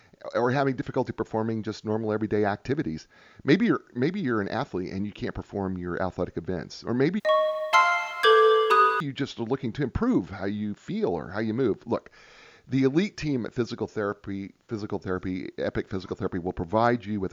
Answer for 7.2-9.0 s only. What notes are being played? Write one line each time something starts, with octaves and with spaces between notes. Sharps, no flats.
D#5 C#6
F5 A5 C6 E6 F6 C7
A4 B4 D6 G6 G#6
G4 B5 D#6 F#6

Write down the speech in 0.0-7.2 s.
or having difficulty performing just normal everyday activities, maybe you're maybe you're an athlete and you can't perform your athletic events, or maybe